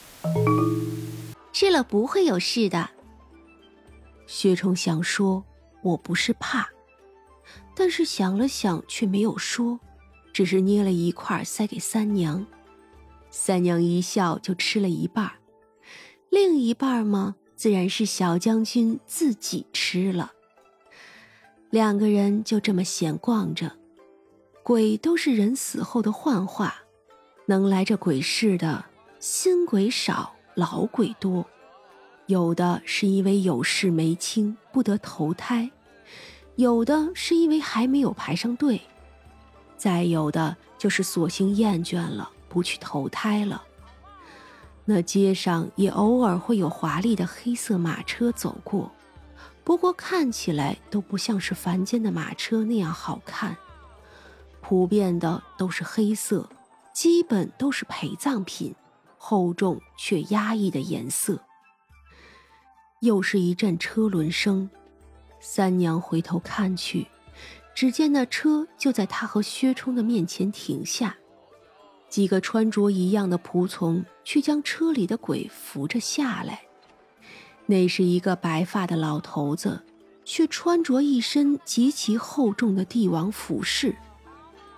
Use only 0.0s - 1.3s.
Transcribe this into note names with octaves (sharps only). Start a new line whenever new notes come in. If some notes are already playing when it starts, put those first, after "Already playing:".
E3
A#2
D#4
E4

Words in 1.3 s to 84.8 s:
吃了不会有事的。薛冲想说：“我不是怕。”但是想了想，却没有说，只是捏了一块塞给三娘。三娘一笑，就吃了一半。另一半嘛，自然是小将军自己吃了。两个人就这么闲逛着。鬼都是人死后的幻化，能来这鬼市的新鬼少，老鬼多。有的是因为有事没清不得投胎，有的是因为还没有排上队，再有的就是索性厌倦了，不去投胎了。那街上也偶尔会有华丽的黑色马车走过，不过看起来都不像是凡间的马车那样好看。普遍的都是黑色，基本都是陪葬品，厚重却压抑的颜色。又是一阵车轮声，三娘回头看去，只见那车就在她和薛冲的面前停下。几个穿着一样的仆从去将车里的鬼扶着下来。那是一个白发的老头子，却穿着一身极其厚重的帝王服饰。